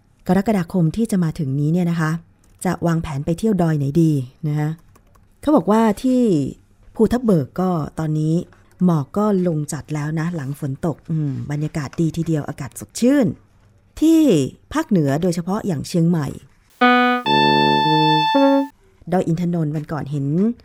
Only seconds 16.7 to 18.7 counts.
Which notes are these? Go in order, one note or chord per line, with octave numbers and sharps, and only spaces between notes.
B3
D2 A5
D#3
C#4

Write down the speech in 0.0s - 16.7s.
กรกฎาคมที่จะมาถึงนี้เนี่ยนะคะจะวางแผนไปเที่ยวดอยไหนดีนะคะเขาบอกว่าที่ภูทับเบิกก็ตอนนี้หมอกก็ลงจัดแล้วนะ หลังฝนตกบรรยากาศดีทีเดียวอากาศสดชื่นที่ภาคเหนือโดยเฉพาะอย่างเชียงใหม่